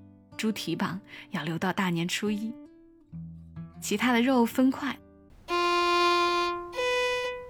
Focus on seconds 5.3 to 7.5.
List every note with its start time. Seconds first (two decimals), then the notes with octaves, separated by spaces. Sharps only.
5.50 F4
6.74 B4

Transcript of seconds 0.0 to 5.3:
猪蹄膀要留到大年初一。其他的肉分块，